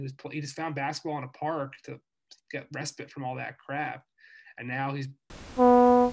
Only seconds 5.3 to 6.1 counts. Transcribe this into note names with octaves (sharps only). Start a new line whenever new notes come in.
B3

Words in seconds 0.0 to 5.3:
was he just found basketball in a park to get respite from all that crap and now he's